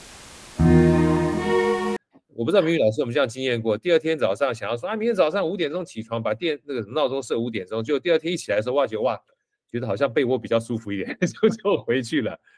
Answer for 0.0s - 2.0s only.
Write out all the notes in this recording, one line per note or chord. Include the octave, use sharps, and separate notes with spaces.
E2 D#3 D#4 F4
G#3 F#4 A#4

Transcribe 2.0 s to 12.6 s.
我不知道明宇老师有没有这样经验过？第二天早上想要说啊，明天早上五点钟起床，把电那个闹钟设五点钟，结果第二天一起来的时候，哇，觉得哇，觉得好像被窝比较舒服一点， 就就回去了。